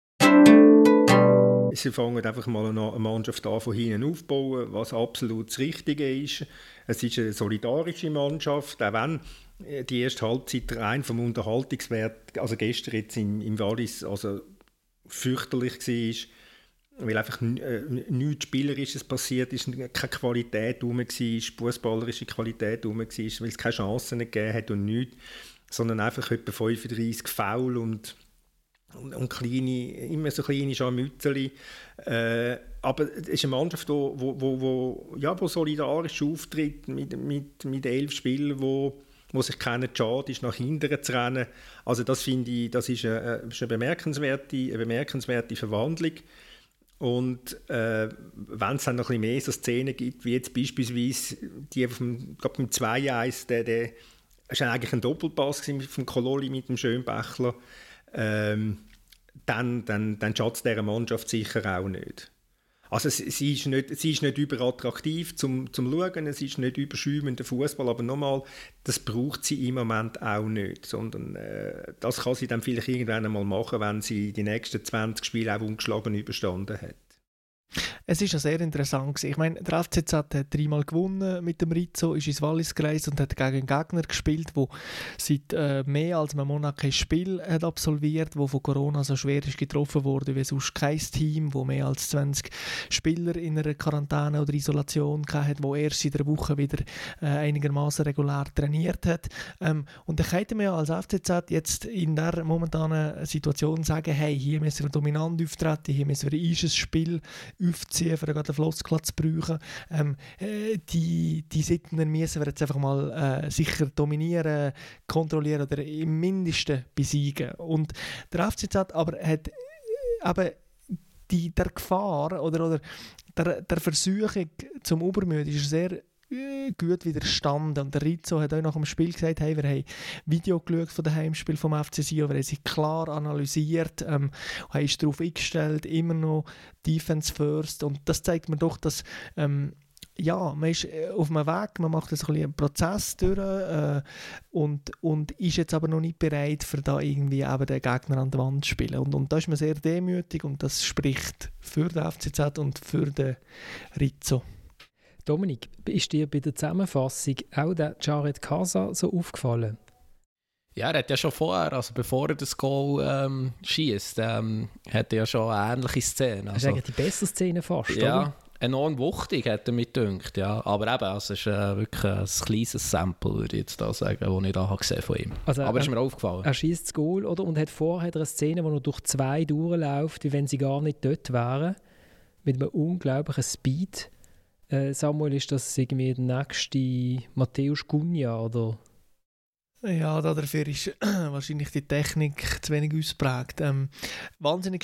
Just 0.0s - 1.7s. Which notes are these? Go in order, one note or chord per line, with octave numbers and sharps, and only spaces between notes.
G3 C4 D4 E4 C5 E5
A3
B4
B2 G3 C6